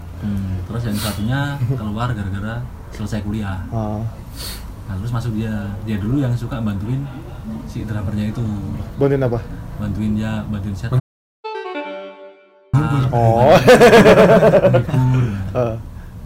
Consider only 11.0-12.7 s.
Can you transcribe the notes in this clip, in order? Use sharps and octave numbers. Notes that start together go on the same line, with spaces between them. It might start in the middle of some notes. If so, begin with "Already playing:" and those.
A4
G4
F#4
D4
G3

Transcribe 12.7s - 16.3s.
menghibur. Eh,